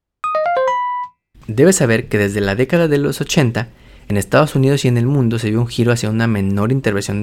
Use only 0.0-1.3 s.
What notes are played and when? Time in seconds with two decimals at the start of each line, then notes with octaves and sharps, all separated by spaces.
0.24 D#6
0.35 D#5
0.46 F5
0.57 C5
0.68 B5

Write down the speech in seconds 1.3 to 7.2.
Debes saber que desde la década de los 80, en Estados Unidos y en el mundo se vio un giro hacia una menor intervención